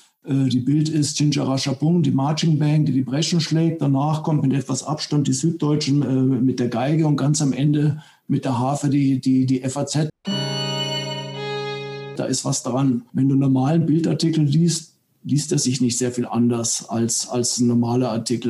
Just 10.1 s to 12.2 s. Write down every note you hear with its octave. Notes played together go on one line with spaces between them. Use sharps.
C#3 G3 D#4 F#6
G#4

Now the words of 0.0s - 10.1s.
Äh, die Bild ist Chinchara Chapung, die Marching Band, die die Breschen schlägt. Danach kommt mit etwas Abstand die Süddeutschen äh, mit der Geige und ganz am Ende mit der Harfe die, die, die FAZ.